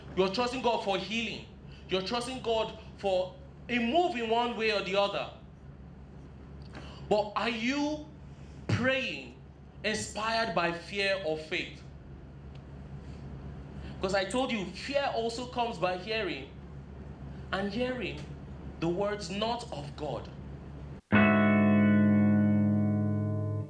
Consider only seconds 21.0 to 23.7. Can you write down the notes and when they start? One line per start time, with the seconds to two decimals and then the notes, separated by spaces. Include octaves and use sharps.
21.12 G#2 D3 F#4 E5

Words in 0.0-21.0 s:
You're trusting God for healing. You're trusting God for a move in one way or the other. But are you praying inspired by fear or faith? Because I told you, fear also comes by hearing, and hearing the words not of God.